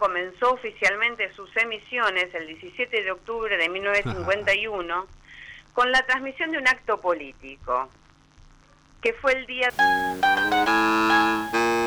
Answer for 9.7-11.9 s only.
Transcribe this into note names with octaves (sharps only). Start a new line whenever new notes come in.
F#2 G#5
G2 G5
G5
G#2
F#5
A2 G#5
G#5
A#2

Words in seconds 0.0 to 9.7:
comenzó oficialmente sus emisiones el 17 de octubre de 1951 con la transmisión de un acto político, que fue el Día